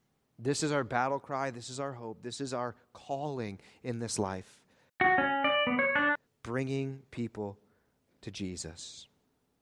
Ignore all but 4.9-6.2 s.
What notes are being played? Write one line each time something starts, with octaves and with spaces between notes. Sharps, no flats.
F#4
C#4
D5
B3
C#5
D4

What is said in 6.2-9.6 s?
bringing people to Jesus.